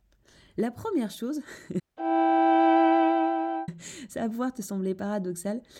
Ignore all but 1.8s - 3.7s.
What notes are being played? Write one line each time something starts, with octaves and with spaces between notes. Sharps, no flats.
E4 G5